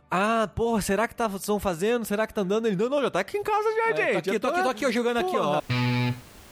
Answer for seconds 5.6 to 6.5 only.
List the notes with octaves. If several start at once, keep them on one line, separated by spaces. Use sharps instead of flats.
B2